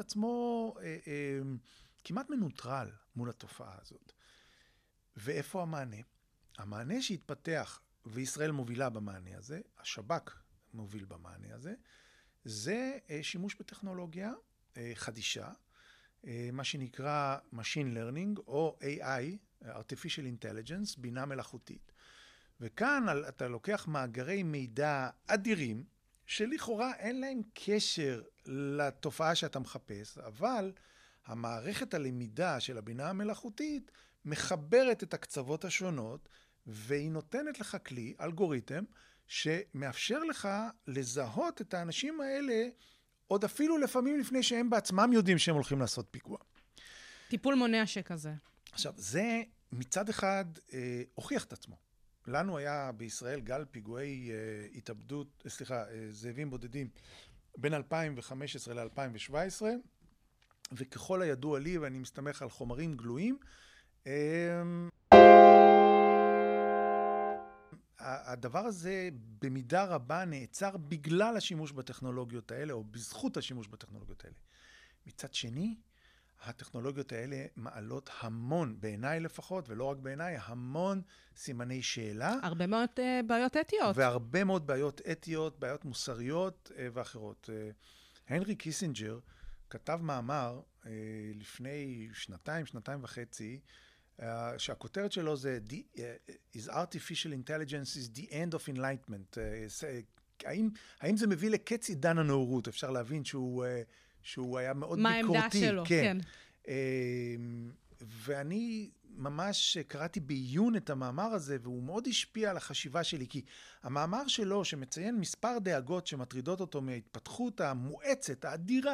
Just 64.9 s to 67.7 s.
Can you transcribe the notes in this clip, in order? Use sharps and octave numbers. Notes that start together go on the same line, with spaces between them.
G#3 F4 G4 C5 F5 G5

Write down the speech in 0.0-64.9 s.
עצמו אה, אה, כמעט מנוטרל מול התופעה הזאת. ואיפה המענה? המענה שהתפתח, וישראל מובילה במענה הזה, השב"כ מוביל במענה הזה, זה אה, שימוש בטכנולוגיה אה, חדישה, אה, מה שנקרא Machine Learning, או AI, artificial intelligence, בינה מלאכותית. וכאן אתה לוקח מאגרי מידע אדירים, שלכאורה אין להם קשר לתופעה שאתה מחפש, אבל המערכת הלמידה של הבינה המלאכותית מחברת את הקצוות השונות, והיא נותנת לך כלי, אלגוריתם, שמאפשר לך לזהות את האנשים האלה עוד אפילו לפעמים לפני שהם בעצמם יודעים שהם הולכים לעשות פיגוע. טיפול מונע שכזה. עכשיו, זה מצד אחד אה, הוכיח את עצמו. לנו היה בישראל גל פיגועי אה, התאבדות, אה, סליחה, אה, זאבים בודדים בין 2015 ל-2017, וככל הידוע לי, ואני מסתמך על חומרים גלויים, אה,